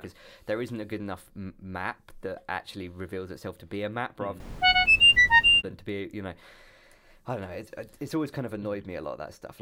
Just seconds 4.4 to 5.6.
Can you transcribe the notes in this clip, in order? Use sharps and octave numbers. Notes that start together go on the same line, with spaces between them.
F#5
F#5
E7
F7
B6
A#5
F7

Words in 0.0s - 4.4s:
because there isn't a good enough m- map that actually reveals itself to be a map rather Mm.